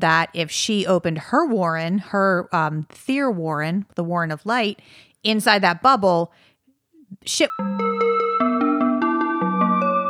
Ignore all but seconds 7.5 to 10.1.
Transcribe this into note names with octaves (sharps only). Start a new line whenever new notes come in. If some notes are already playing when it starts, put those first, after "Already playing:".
Already playing: E6
G3
A#4
A#4
A#4
B3
D4
B3
E4 D6
E4
F#3
A#3
C#5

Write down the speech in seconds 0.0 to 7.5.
that if she opened her warren, her um, Thyr warren, the Warren of Light, inside that bubble, shit